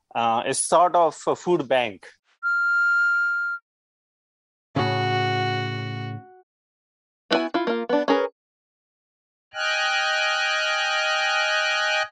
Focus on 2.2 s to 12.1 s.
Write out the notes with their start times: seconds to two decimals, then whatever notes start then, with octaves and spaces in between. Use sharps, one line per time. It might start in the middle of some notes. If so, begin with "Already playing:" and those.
2.43 F6
4.76 A2 C#3 F#4
7.31 B3 C4 E4 F#4 G#5
7.54 E4 F4
7.67 A#3 F4
7.89 B3 D4
8.08 C#4 G#4 A#4 B4
9.54 D#5 G5 G#5 F6 F#6